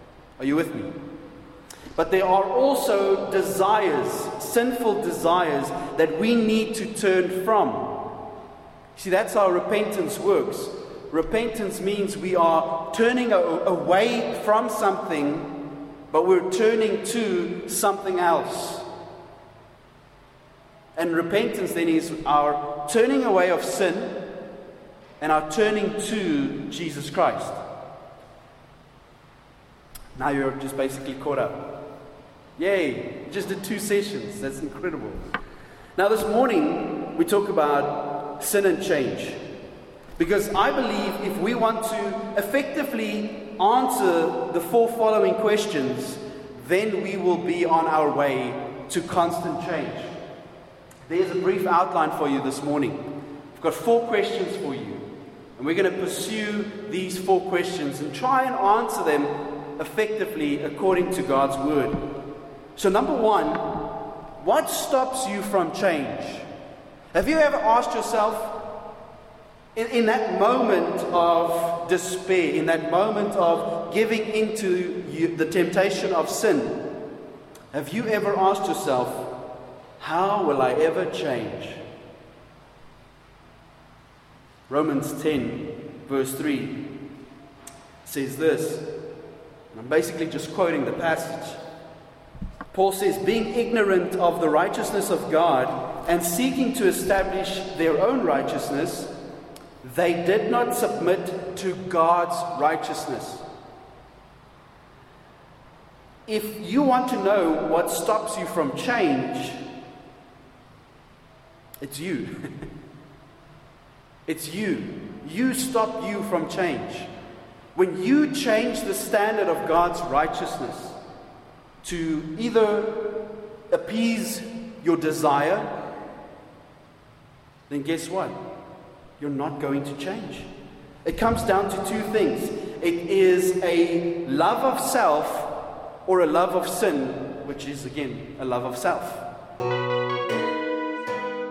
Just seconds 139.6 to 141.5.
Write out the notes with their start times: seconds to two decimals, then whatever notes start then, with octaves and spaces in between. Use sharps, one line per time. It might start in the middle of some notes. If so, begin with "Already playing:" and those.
Already playing: B2 F#3 B3 F#4
139.71 B4
139.90 B4
140.09 C#5
140.29 E3 A#3 D#4 G#4 B4
141.07 D#3 G#3 B3 E4 A#4